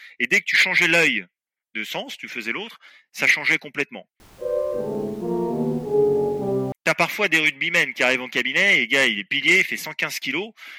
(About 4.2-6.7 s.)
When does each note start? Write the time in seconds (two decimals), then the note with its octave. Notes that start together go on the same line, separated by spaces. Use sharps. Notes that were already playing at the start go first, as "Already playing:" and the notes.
4.40 F#4 B4 C5 D5
4.74 D2 A2 C3 G#3 A3
5.19 F3 F#3 A3 A#3 F4 A#4
5.48 D#2 B2
5.83 F#1 D3 G#4
6.37 C3 G3